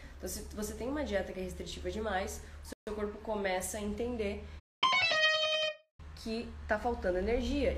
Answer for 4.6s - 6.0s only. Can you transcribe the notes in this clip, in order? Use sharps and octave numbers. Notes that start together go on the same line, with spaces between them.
C6
F#5
E5
D#5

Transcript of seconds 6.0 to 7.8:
que está faltando energia.